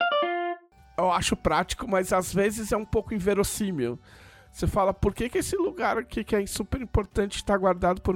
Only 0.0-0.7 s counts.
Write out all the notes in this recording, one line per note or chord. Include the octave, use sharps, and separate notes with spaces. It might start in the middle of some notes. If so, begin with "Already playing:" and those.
F5
D5
F4